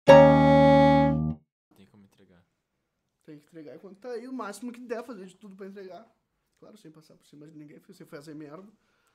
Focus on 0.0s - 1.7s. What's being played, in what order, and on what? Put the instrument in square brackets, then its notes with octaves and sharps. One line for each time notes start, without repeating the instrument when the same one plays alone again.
[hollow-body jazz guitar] D#2 C#5 A#5 [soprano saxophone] C#4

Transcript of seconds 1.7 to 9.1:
tem como entregar. Tem que entregar enquanto tá aí. O máximo que der, fazer de tudo pra entregar. Claro, sem passar por cima de ninguém, porque você fazer merda.